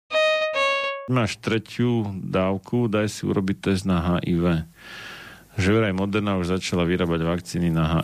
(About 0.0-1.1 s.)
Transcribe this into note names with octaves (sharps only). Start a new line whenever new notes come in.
D#5
C#5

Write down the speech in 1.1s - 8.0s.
máš tretiu dávku, daj si urobiť test na HIV. Že vraj Moderna už začala vyrábať vakcíny na